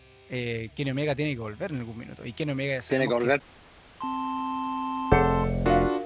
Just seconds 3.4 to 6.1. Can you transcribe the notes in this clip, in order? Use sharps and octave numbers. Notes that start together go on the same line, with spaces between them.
C4 A5 C6
F1 G#4 A4 C#5 F#5 C#7
D4 F4 F#4 A#4 F5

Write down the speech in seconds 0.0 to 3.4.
eh, Kenny Omega tiene que volver en algún minuto. Y Kenny Omega Tiene que volver.